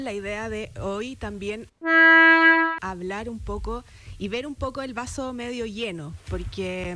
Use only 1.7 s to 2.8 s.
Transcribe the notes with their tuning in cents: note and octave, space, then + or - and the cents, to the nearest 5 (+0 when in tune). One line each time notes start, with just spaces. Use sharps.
E4 -15